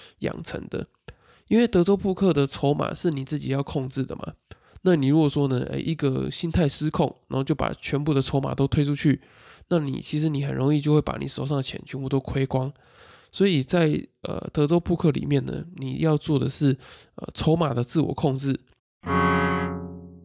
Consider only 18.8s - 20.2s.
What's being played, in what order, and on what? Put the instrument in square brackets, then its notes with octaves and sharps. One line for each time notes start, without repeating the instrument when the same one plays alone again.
[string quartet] F2 C#3 F#3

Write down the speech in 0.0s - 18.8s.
养成的。因为德州扑克的筹码是你自己要控制的嘛。那你如果说呢，诶，一个心态失控，然后就把全部的筹码都推出去，那你其实你很容易就会把你手上的钱全部都亏光。所以在呃德州扑克里面呢，你要做的是呃筹码的自我控制，